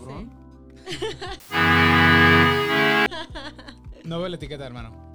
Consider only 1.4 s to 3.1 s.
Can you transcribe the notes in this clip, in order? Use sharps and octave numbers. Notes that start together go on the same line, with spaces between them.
F#2 C#3 E3 B3 E4 G#4
G#4
D3 A3 C#4 E4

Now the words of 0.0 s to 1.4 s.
cabrón.